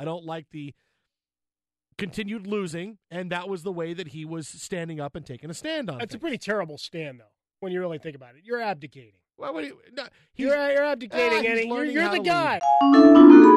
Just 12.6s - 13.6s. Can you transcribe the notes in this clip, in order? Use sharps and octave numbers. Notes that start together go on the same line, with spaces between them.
F5 G#5
C#4
D4 E4 A4 E5
B3 C4 D4 E4 F4
A#3 D#4 F#4 A4
G#4 B5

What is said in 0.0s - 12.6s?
I don't like the continued losing, and that was the way that he was standing up and taking a stand on. That's a pretty terrible stand, though, when you really think about it. You're abdicating. Well, what you, no, You're, you're Ah, abdicating, and you're, you're the guy.